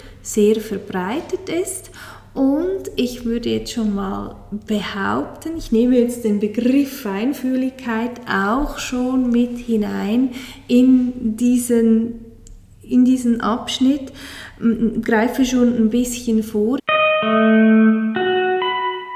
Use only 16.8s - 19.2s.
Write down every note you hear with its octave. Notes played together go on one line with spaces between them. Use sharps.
D#5
A3
F#4
B5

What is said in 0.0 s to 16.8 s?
sehr verbreitet ist und ich würde jetzt schon mal behaupten, ich nehme jetzt den Begriff Feinfühligkeit auch schon mit hinein in diesen, in diesen Abschnitt, greife schon ein bisschen vor.